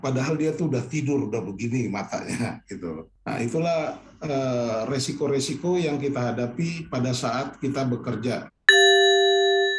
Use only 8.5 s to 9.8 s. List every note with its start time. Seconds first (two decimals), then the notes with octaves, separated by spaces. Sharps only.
8.69 G4 F5 A6